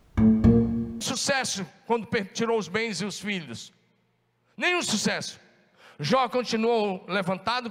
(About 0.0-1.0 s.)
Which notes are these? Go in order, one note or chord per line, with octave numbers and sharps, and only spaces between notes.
A2
A#2